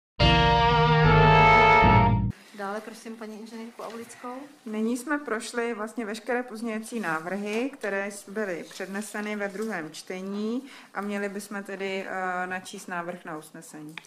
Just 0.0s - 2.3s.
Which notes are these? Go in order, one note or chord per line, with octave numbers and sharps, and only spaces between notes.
F#1 B1 E3 A#3 D5
D#3
G1 A2 G#4 A4
A1 G2 A#2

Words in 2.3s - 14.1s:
Dále prosím paní inženýrku Aulickou. Nyní jsme prošli vlastně veškeré pozměňovací návrhy, které byly předneseny ve druhém čtení a měli bychom tedy uh, načíst návrh na usnesení.